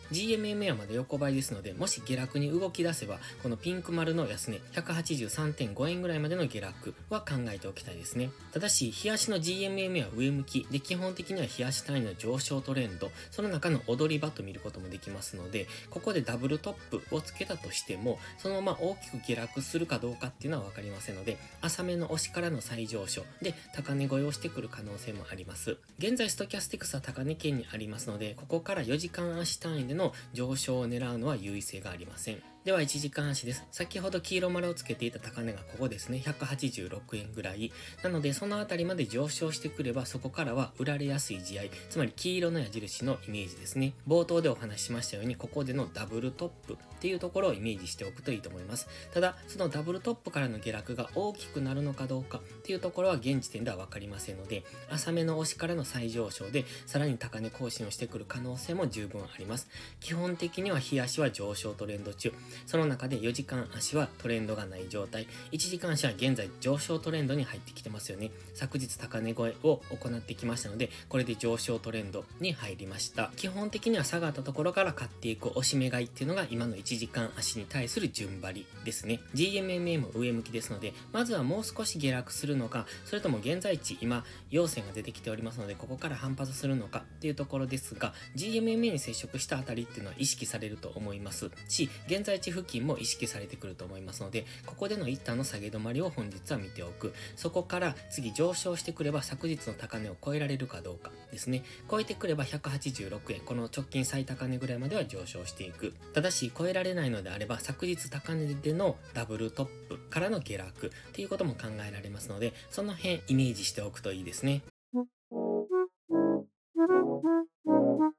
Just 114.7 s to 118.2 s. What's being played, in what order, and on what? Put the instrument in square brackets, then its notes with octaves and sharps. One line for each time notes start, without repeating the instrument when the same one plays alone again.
[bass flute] B3
[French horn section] F#3 A#3 D#4 G#4
[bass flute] F#4
[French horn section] G#2 D#3 G#3 C#4 [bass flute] E4
[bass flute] E4
[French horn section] C#3 E3 B3 [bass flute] F#4
[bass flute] D#4
E4
[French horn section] B2 G#3 C#4 [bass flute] D#4
[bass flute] D#4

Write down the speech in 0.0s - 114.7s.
GMMA はまだ横ばいですので、もし下落に動き出せば、このピンク丸の安値、183.5円ぐらいまでの下落は考えておきたいですね。ただし、日足の GMMA は上向きで、基本的には日足単位の上昇トレンド、その中の踊り場と見ることもできますので、ここでダブルトップをつけたとしても、そのまま大きく下落するかどうかっていうのはわかりませんので、浅めの押しからの再上昇で高値超えをしてくる可能性もあります。現在ストキャスティクスは高値圏にありますので、ここから4時間足単位での上昇を狙うのは優位性がありません。では1時間足です。先ほど黄色丸をつけていた高値がここですね。186円ぐらい。なのでそのあたりまで上昇してくればそこからは売られやすい試合。つまり黄色の矢印のイメージですね。冒頭でお話ししましたようにここでのダブルトップっていうところをイメージしておくといいと思います。ただそのダブルトップからの下落が大きくなるのかどうかっていうところは現時点ではわかりませんので、浅めの押しからの再上昇でさらに高値更新をしてくる可能性も十分あります。基本的には日足は上昇トレンド中。その中で4時間足はトレンドがない状態。1時間足は現在上昇トレンドに入ってきてますよね。昨日高値超えを行ってきましたので、これで上昇トレンドに入りました。基本的には下がったところから買っていく押し目買いっていうのが今の1時間足に対する順張りですね。GMMA も上向きですので、まずはもう少し下落するのか、それとも現在地今、陽線が出てきておりますので、ここから反発するのかっていうところですが、GMMA に接触したあたりっていうのは意識されると思いますし、現在値付近も意識されてくると思いますので、ここでの一旦の下げ止まりを本日は見ておく。そこから次上昇してくれば昨日の高値を超えられるかどうかですね。超えてくれば186円、この直近最高値ぐらいまでは上昇していく。ただし超えられないのであれば昨日高値でのダブルトップからの下落っていうことも考えられますので、その辺イメージしておくといいですね。